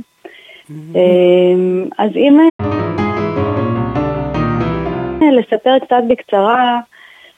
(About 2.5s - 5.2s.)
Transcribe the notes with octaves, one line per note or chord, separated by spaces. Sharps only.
G#2 D4
D#4
E3 F3 E4
G#2 G#3 G#4
E3 G#3 E4
G#2 C#4
D4
A#2 C#4
C2
D3 G3 D4
C2
A#2 D#3 D#4
C2
E3 E4
G3
F3 F4
C2